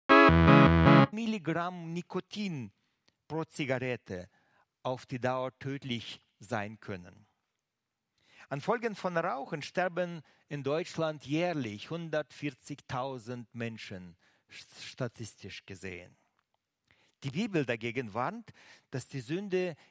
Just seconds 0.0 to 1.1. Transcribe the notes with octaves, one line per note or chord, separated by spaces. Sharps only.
C#4 E4 G#4
E2
C#3 E3 G#3
E2
C#3 E3 G#3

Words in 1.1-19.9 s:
Milligramm Nikotin pro Zigarette auf die Dauer tödlich sein können. An Folgen von Rauchen sterben in Deutschland jährlich 140.000 Menschen, statistisch gesehen. Die Bibel dagegen warnt, dass die Sünde